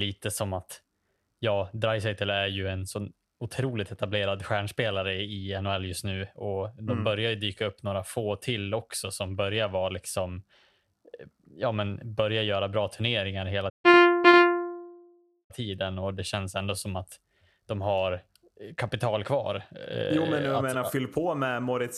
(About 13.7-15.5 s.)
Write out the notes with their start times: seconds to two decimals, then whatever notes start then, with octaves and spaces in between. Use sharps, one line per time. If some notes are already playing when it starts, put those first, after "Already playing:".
13.86 F4
14.25 F4